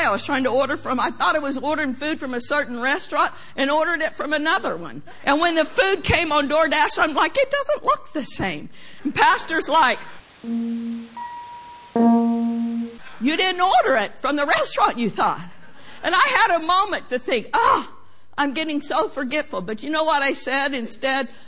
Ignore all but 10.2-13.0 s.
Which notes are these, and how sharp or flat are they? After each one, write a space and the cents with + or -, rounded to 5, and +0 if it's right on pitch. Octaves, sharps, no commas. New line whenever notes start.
A#3 -10
A#5 +45
A#3 -5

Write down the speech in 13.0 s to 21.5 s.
you didn't order it from the restaurant you thought. And I had a moment to think, oh, I'm getting so forgetful. But you know what I said instead?